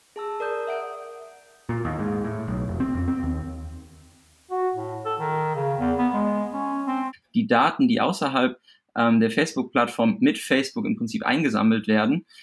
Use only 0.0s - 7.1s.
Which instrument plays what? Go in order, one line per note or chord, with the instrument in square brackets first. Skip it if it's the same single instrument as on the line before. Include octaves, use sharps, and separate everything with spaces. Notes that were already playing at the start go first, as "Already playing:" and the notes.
[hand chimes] G#4 A5 E6
A#4 D5 D#6 G6
E5 F#5 D7
[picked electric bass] A#2
D#2
G#2
A2
B1
F1
C4
F2
C4
D#2
[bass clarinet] F#4
A2
A4
D#3
C#3
E2
B3
G#3
C#4
C4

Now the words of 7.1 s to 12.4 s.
die Daten, die außerhalb ähm, der Facebook-Plattform mit Facebook im Prinzip eingesammelt werden,